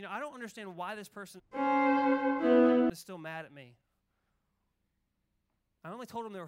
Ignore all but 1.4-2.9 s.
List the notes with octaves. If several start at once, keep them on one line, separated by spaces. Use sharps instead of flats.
C#4 C5
B3 E4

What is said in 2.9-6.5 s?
is still mad at me. I only told them they were